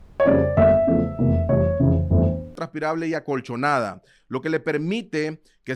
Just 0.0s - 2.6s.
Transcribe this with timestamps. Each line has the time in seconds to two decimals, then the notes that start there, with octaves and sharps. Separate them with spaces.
0.20 C#5
0.25 F2 C#3 G3 A#3 D5
0.57 G1 G2 D3 G3 A#3 E5
0.87 E2 C#3 F3 A3
1.19 F1 E2 E3 A#3
1.49 F1 F2 E3 G3 C#5
1.80 F1 F2 C#3 E3
2.10 G1 F2 E3 A3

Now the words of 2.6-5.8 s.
transpirable y acolchonada, lo que le permite que